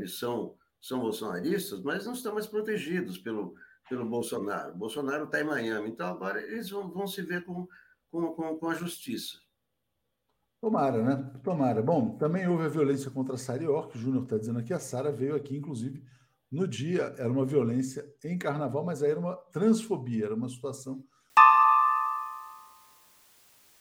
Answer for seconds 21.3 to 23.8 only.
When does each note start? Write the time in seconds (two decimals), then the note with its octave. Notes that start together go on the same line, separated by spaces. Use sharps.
21.37 A5 C6 D6 D#6 A6 D#7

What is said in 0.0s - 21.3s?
Eles são, são bolsonaristas, mas não estão mais protegidos pelo, pelo Bolsonaro. O Bolsonaro está em Miami, então agora eles vão, vão se ver com, com, com, com a justiça. Tomara, né? Tomara. Bom, também houve a violência contra a Sara York. O Júnior está dizendo aqui. A Sara veio aqui, inclusive, no dia. Era uma violência em carnaval, mas aí era uma transfobia, era uma situação